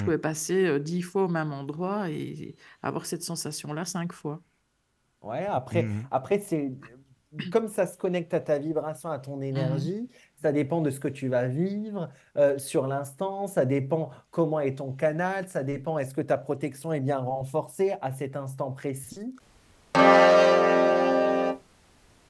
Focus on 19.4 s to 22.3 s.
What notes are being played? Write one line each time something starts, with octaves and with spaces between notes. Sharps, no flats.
F2 G3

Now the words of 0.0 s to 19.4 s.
pouvais passer euh, dix fois au même endroit et avoir cette sensation-là cinq fois. Ouais, après, Mhm. après c'est comme ça se connecte à ta vibration, à ton énergie, ça dépend de ce que tu vas vivre euh, sur l'instant, ça dépend comment est ton canal, ça dépend est-ce que ta protection est bien renforcée à cet instant précis.